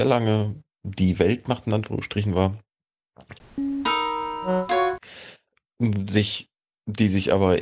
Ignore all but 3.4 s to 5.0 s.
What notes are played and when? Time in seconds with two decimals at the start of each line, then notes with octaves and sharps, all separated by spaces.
3.58 C#4
3.85 D#4 A#4 B5 E6
4.45 F#3
4.69 F4 F#4 C#5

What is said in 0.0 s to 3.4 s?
lange die Weltmacht in Anführungsstrichen war,